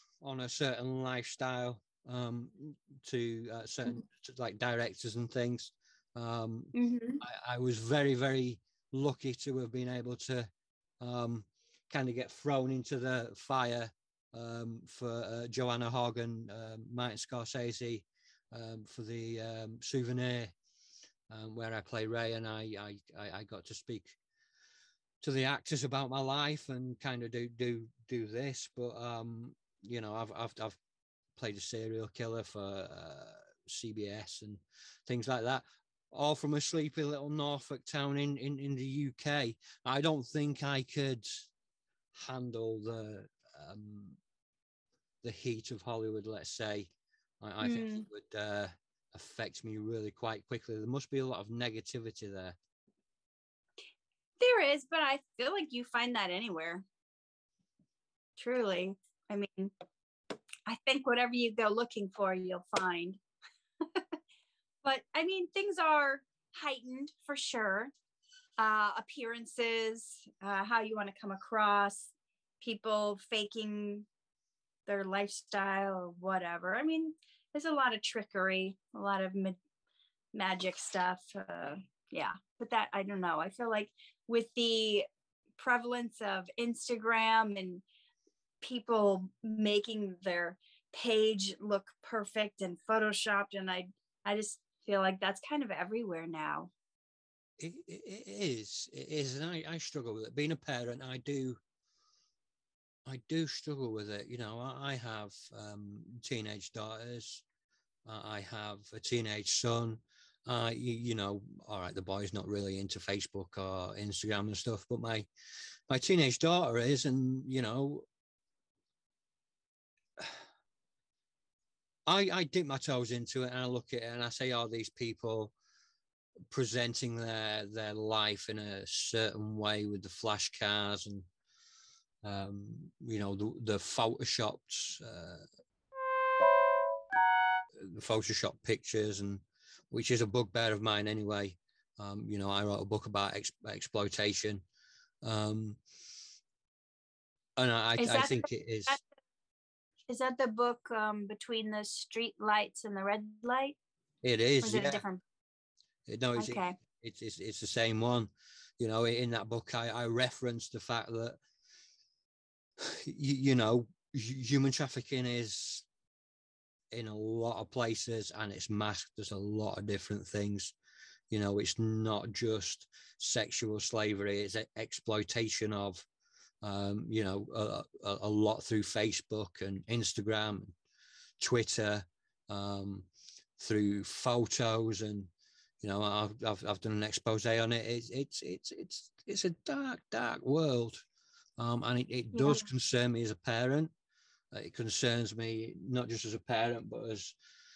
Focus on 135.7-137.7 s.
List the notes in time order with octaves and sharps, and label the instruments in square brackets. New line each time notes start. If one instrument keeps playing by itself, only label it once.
[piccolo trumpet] C5
[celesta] C#5 E5 B5
[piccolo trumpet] F#5 [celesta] A#5 G#6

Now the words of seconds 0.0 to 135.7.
on a certain lifestyle um, to uh, certain mm-hmm. like directors and things. Um, mm-hmm. I, I, was very, very lucky to have been able to um, kind of get thrown into the fire um, for uh, Joanna Hogg and uh, Martin Scorsese um, for the um, souvenir, um, where I play Ray, and I, I I got to speak to the actors about my life and kind of do do do this. But um, you know, I've I've I've played a serial killer for uh, CBS and things like that. All from a sleepy little Norfolk town in, in, in the UK. I don't think I could handle the um, the heat of Hollywood. Let's say, I, I mm. think it hmm. would uh, affect me really quite quickly. There must be a lot of negativity there. There is, but I feel like you find that anywhere. Truly. I mean, I think whatever you go looking for, you'll find. but I mean, things are heightened for sure. Uh, appearances, uh, how you want to come across, people faking their lifestyle or whatever. I mean, there's a lot of trickery, a lot of ma- magic stuff. Uh, yeah, but that I don't know. I feel like with the prevalence of Instagram and people making their page look perfect and photoshopped and i I just feel like that's kind of everywhere now. It, it, is. It is. And I, I struggle with it. Being a parent, I do. I do struggle with it. You know, I, I have um, teenage daughters. Uh, I have a teenage son. Uh, you, you, know, all right, the boy's not really into Facebook or Instagram and stuff, but my my teenage daughter is, and you know, I I dip my toes into it and I look at it and I say, "Are oh, these people presenting their their life in a certain way with the flash cars and um, you know the, the photoshopped uh,